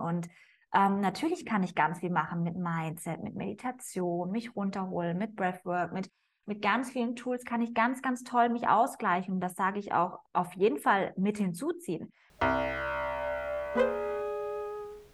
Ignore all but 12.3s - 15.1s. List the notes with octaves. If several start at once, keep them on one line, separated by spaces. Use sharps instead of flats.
C2 D5
A#3 G#4 B4 C5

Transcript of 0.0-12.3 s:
Und ähm, natürlich kann ich ganz viel machen mit Mindset, mit Meditation, mich runterholen, mit Breathwork, mit mit ganz vielen Tools kann ich ganz, ganz toll mich ausgleichen. Und das sage ich auch auf jeden Fall mit hinzuziehen.